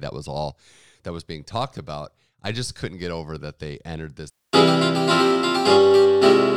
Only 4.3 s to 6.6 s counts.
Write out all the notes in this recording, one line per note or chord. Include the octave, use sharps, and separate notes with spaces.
C3 E3 G3 A#3 E4 F4 G#4
G4
F4
G4
A#2 F3 C4 E4 F4
G4
F4
G4
G2 G3 C#4 F4 G#4
G4
C2 A#2 G#3 E4 G4